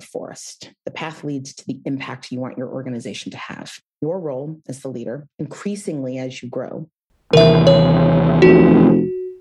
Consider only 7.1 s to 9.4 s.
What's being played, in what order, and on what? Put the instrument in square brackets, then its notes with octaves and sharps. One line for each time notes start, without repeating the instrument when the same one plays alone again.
[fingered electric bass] D#2 C3 E3 [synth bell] A#4 E5
[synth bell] C#5
[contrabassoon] F1 [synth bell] F#4